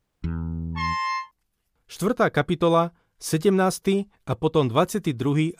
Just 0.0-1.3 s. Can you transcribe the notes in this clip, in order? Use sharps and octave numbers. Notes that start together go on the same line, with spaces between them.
E2
A5 A#5 C6